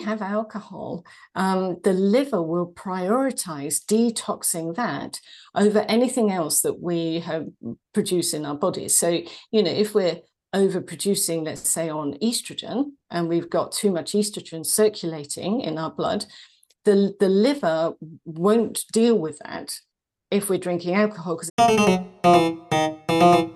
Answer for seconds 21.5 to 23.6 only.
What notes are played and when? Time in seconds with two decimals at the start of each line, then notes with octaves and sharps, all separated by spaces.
21.59 A#3
21.68 A3
21.78 G#3
21.87 F#3
22.24 F3
22.34 E3
22.72 D#3
23.09 E3
23.21 F3
23.33 E3